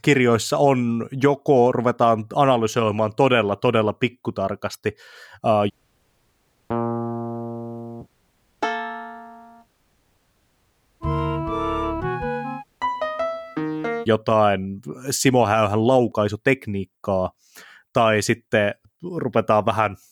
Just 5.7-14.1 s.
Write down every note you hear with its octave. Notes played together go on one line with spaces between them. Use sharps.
A#2
A#3 A4
D#2 D3 E4 A#4 C6
D1 F4 A4 A#4 D6
B2 E3 F#4 G#5
D3 A#3 B4
C4
B5
D#5
E5
D#3
A#3